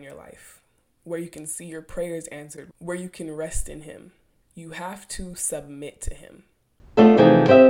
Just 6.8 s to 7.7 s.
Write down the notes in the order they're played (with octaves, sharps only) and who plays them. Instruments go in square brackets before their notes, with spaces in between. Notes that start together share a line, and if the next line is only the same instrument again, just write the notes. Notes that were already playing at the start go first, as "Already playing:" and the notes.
[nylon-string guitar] A3 B3 D4 F4 A4
C3 E3 F3 A3 D#4 G#4
C4 G4 D#5 E5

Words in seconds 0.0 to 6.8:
your life, where you can see your prayers answered, where you can rest in Him, you have to submit to Him.